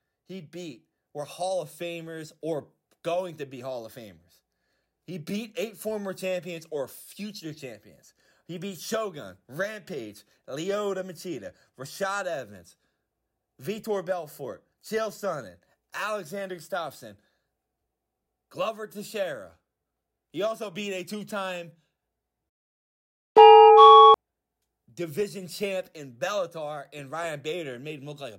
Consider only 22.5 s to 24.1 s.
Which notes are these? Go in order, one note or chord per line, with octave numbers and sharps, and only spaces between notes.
A4 G#5 A#5
C#6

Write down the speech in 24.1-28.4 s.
division champ in Bellator and Ryan Bader and made him look like a